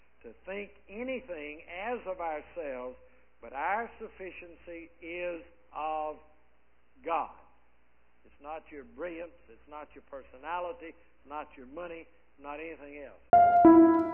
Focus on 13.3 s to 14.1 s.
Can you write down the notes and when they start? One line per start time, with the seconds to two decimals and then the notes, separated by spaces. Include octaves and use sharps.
13.33 F5
13.65 E4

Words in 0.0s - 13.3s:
to think anything as of ourselves, but our sufficiency is of God. It's not your brilliance, it's not your personality, it's not your money, not anything else.